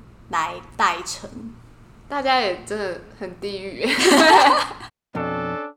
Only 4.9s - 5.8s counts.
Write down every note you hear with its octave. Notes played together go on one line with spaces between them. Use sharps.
F2 B2 C#4 D4 A4